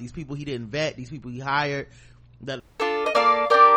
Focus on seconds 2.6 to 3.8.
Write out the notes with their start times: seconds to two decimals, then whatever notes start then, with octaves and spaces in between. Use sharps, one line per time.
2.80 D4 F4 A4
3.06 D#5
3.15 A#3 F4 A4 D5 F5
3.50 D4 G4 A#4 D5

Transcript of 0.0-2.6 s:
these people he didn't vet these people he hired that